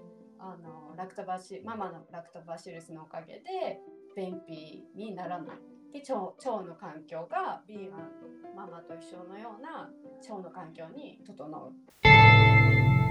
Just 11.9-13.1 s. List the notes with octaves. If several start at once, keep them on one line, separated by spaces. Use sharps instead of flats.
F1 A2 D3 A4 C7